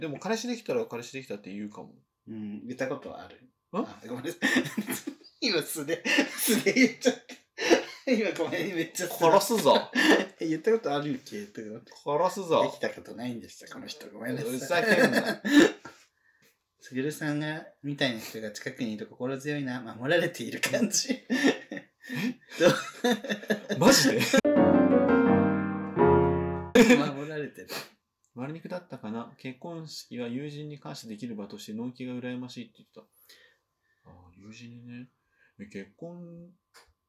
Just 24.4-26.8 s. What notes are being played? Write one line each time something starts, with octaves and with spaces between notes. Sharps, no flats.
D4
G2 D3 F3 C#4 D#4
C4 D4
B3 C#4
A#3 C4
G2 D#3
F2 C#3 F3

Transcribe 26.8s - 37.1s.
守られてる。丸肉だったかな？結婚式は友人に感謝できる場として納期が羨ましいって言ってた。ああ、友人にね。え結婚、